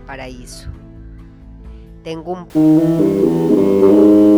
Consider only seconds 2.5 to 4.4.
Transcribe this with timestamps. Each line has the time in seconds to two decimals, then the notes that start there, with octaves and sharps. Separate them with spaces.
2.55 D#3
2.77 E3
3.00 G2
3.23 E2
3.49 G#2
3.56 G2
3.82 G2
3.90 G#2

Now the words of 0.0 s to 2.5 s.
paraíso. Tengo un